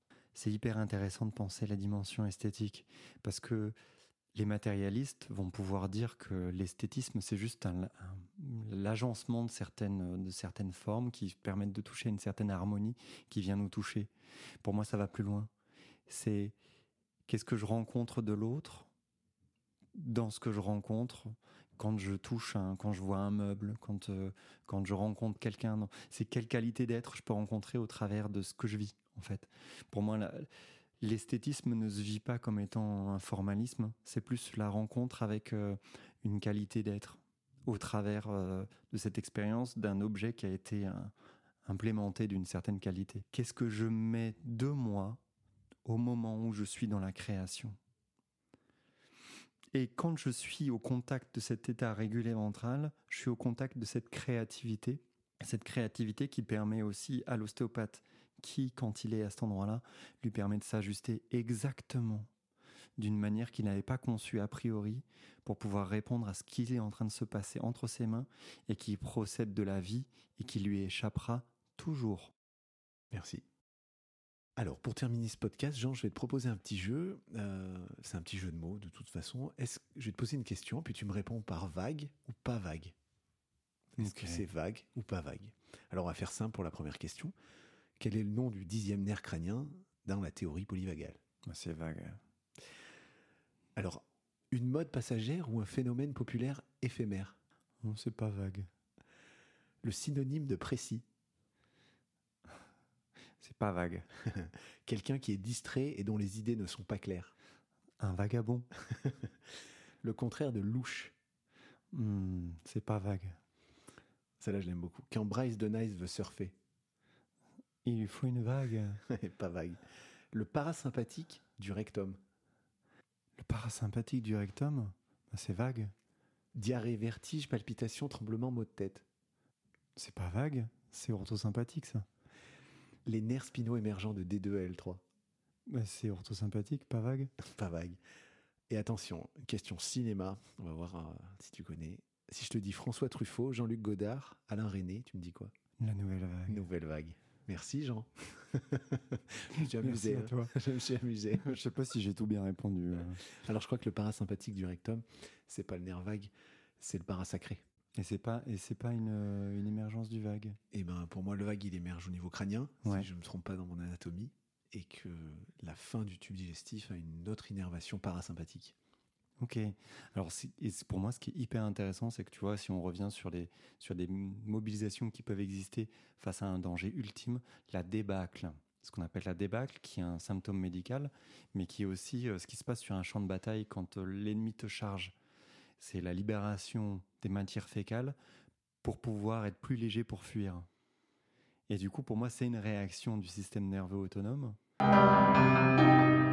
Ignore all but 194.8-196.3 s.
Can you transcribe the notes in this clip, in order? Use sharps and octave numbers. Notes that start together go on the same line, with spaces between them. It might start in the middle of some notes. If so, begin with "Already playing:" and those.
Already playing: C#2 C3 G5
G3
C3
C3
C3
D#4 G5
D#4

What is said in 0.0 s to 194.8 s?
C'est hyper intéressant de penser la dimension esthétique parce que les matérialistes vont pouvoir dire que l'esthétisme, c'est juste l'agencement de certaines, de certaines formes qui permettent de toucher une certaine harmonie qui vient nous toucher. Pour moi, ça va plus loin. C'est qu'est-ce que je rencontre de l'autre dans ce que je rencontre quand je touche, quand je vois un meuble, quand, euh, quand je rencontre quelqu'un. C'est quelle qualité d'être je peux rencontrer au travers de ce que je vis, en fait. Pour moi, la- l'esthétisme ne se vit pas comme étant un formalisme, c'est plus la rencontre avec euh, une qualité d'être au travers euh, de cette expérience d'un objet qui a été euh, implémenté d'une certaine qualité. Qu'est-ce que je mets de moi au moment où je suis dans la création? Et quand je suis au contact de cet état régulé ventral, je suis au contact de cette créativité, cette créativité qui permet aussi à l'ostéopathe, qui, quand il est à cet endroit-là, lui permet de s'ajuster exactement d'une manière qu'il n'avait pas conçue a priori pour pouvoir répondre à ce qui est en train de se passer entre ses mains et qui procède de la vie et qui lui échappera toujours. Merci. Alors, pour terminer ce podcast, Jean, je vais te proposer un petit jeu. Euh, c'est un petit jeu de mots, de toute façon. Je vais te poser une question, puis tu me réponds par vague ou pas vague. Est-ce que c'est vague ou pas vague? Alors, on va faire simple pour la première question. Quel est le nom du dixième nerf crânien dans la théorie polyvagale? C'est vague. Alors, une mode passagère ou un phénomène populaire éphémère? Non, c'est pas vague. Le synonyme de précis? C'est pas vague. Quelqu'un qui est distrait et dont les idées ne sont pas claires. Un vagabond. Le contraire de louche? Hmm, c'est pas vague. Celle-là, je l'aime beaucoup. Quand Bryce de Nice veut surfer. Il lui faut une vague. pas vague. Le parasympathique du rectum. Le parasympathique du rectum, bah, c'est vague. Diarrhée, vertige, palpitation, tremblement, maux de tête. C'est pas vague. C'est orthosympathique, ça. Les nerfs spinaux émergents de D2 à L3. Bah, c'est orthosympathique, pas vague. Pas vague. Et attention, question cinéma. On va voir euh, si tu connais. Si je te dis François Truffaut, Jean-Luc Godard, Alain René, tu me dis quoi? La nouvelle vague. Nouvelle vague. Merci Jean. je me suis Merci amusé. à hein. toi. Je me suis amusé. Je sais pas si j'ai tout bien répondu. euh. Alors je crois que le parasympathique du rectum, c'est pas le nerf vague, c'est le parasacré. Et c'est pas, et c'est pas une, euh, une émergence du vague? Et ben pour moi le vague il émerge au niveau crânien, Ouais. si je me trompe pas dans mon anatomie, et que la fin du tube digestif a une autre innervation parasympathique. Ok. Alors, pour moi, ce qui est hyper intéressant, c'est que tu vois, si on revient sur les sur des mobilisations qui peuvent exister face à un danger ultime, la débâcle, ce qu'on appelle la débâcle, qui est un symptôme médical, mais qui est aussi euh, ce qui se passe sur un champ de bataille quand euh, l'ennemi te charge. C'est la libération des matières fécales pour pouvoir être plus léger pour fuir. Et du coup, pour moi, c'est une réaction du système nerveux autonome,